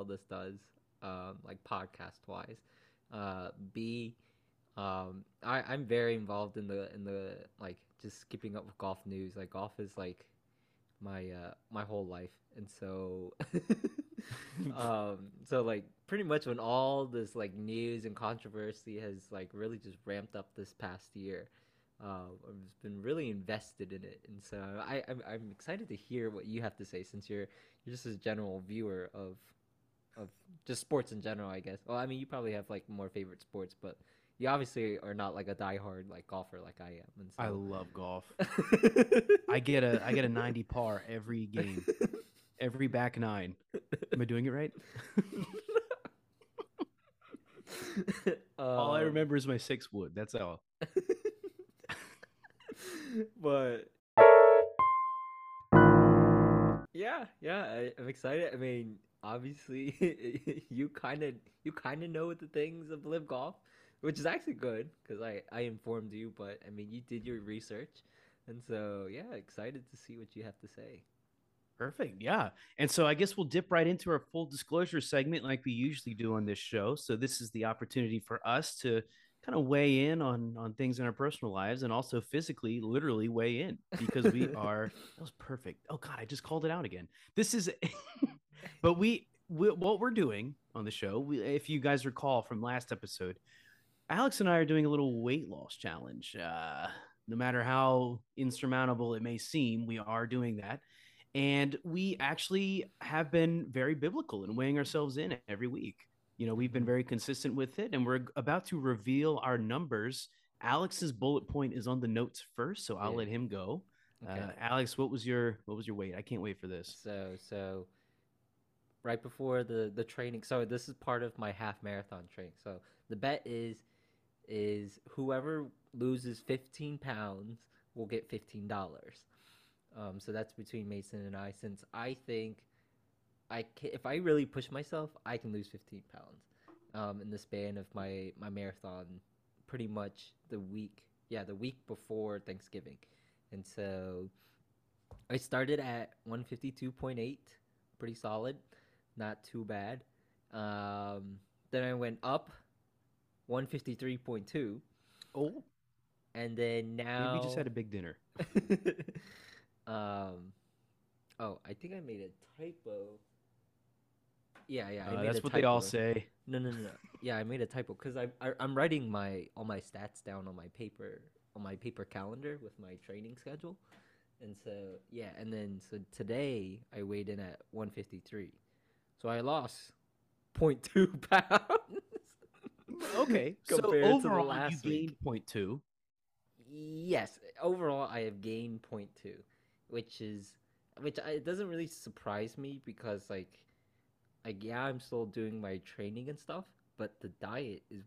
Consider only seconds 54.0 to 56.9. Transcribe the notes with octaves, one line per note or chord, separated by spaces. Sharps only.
A4 A#4 C#5 D5 E5 A5
C6
A1 D#3 F4 B5 F#6